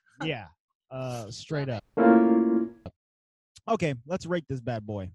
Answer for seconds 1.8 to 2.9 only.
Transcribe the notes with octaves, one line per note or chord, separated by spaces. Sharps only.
A3 A#3 C#4 E4 F4